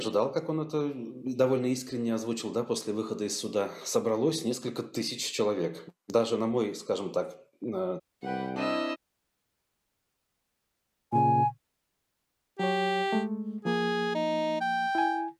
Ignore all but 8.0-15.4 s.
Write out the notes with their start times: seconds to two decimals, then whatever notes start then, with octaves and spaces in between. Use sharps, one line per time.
8.23 C2 G3 B4 F#5 G5
8.56 C4 D4 E4 D#5 E6
11.13 A#2 C#3 G#5
12.59 F#3 G4 C#5
13.12 G#3 A3
13.65 F3 A#3 G#4
14.15 D#4
14.61 G5
14.95 E4 G#5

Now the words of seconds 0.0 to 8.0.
ожидал, как он это довольно искренне озвучил, да, после выхода из суда. Собралось несколько тысяч человек. Даже на мой, скажем так, э,